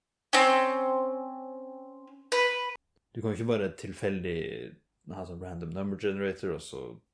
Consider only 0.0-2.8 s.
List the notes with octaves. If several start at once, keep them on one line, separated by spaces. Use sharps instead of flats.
C4 C#4
B4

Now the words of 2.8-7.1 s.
du kan jo ikke bare tilfeldig ha sånn random number generator, og så